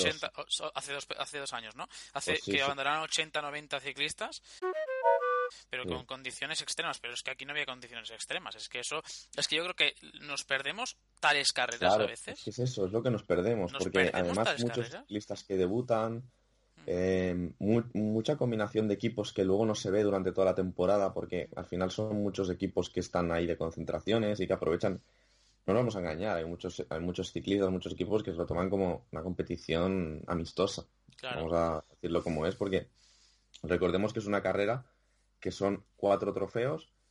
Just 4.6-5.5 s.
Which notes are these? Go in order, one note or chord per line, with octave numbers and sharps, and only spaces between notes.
F#4
D#5
C5
B4 C#5 E5 A#5
B4 D6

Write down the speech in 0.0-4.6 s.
80, o- so- hace dos, hace dos años, ¿no? Hace Pues sí, que sí. abandonaron 80, 90 ciclistas,